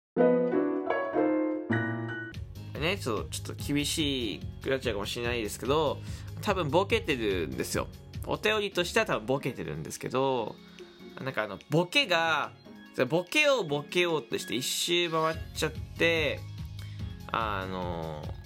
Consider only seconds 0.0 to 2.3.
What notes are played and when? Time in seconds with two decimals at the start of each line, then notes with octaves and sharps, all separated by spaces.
0.16 F3 B3 B4 D#5
0.51 D4 E4 F#4
0.86 C#5 E5
1.13 D#4 F4 A4 C5
1.69 A#2 E4 F#6 A#6
2.08 F#6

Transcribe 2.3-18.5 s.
ね、ちょっと、ちょっと厳しいくなっちゃうかもしれないですけど、多分ボケてるんですよ。お便りとしては多分ボケてるんですけど、なんかあの、ボケが、ボケようボケようとして一周回っちゃって、あの